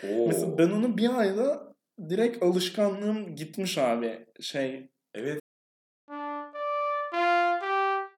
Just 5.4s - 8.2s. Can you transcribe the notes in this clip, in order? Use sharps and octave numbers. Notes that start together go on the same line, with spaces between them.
D4
D5
F4
G4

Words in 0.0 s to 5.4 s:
Oo. Mesela ben onu bir ayda direkt alışkanlığım gitmiş abi. Şey evet lan.